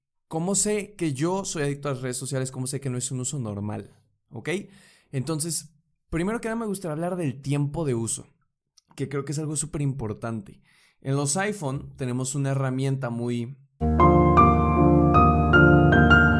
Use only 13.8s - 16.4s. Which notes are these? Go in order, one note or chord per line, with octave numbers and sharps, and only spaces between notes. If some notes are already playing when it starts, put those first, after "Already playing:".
Already playing: D#2
D3 F3 C6
D#2 D6
D3 F3
D#2 D#6
D3 F3 F6
D#2 G6
F6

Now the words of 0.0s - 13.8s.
¿cómo sé que yo soy adicto a las redes sociales? ¿Cómo sé que no es un uso normal? ¿Ok? Entonces, primero que nada me gustaría hablar del tiempo de uso, que creo que es algo súper importante. En los iPhone tenemos una herramienta muy